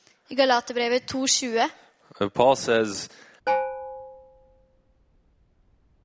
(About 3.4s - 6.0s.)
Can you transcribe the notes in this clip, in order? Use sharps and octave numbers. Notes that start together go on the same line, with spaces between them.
C5 G#5 A5 B5